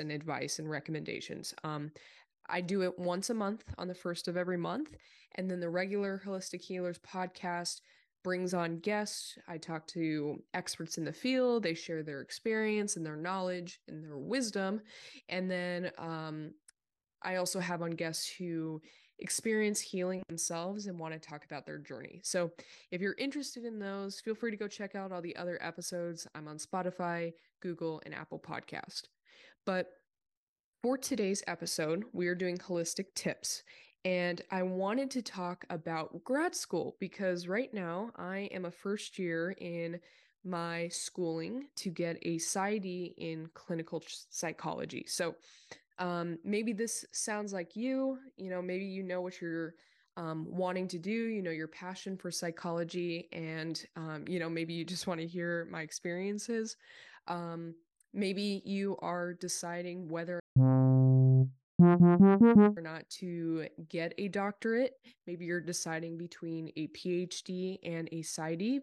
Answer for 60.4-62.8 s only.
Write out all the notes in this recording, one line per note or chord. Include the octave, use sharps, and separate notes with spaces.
C3
F3
F3
G3
A#3
G#3